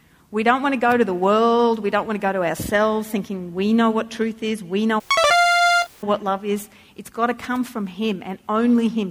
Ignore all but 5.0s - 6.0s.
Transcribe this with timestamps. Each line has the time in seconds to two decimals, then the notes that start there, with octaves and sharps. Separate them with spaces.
5.11 C#6
5.17 E5
5.24 D5
5.31 F5